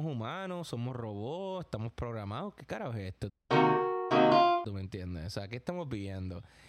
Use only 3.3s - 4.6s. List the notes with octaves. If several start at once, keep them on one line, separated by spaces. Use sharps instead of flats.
C3 D#3 A#3 F#4 A#4
C3 D#3 A#3 D#4 F#4
F4